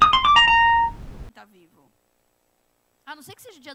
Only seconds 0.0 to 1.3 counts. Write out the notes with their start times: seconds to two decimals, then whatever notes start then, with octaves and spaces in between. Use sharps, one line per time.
0.02 D#6
0.13 C6
0.25 D6
0.36 A#5
0.48 A#5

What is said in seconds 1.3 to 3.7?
está vivo. A não ser que seja dia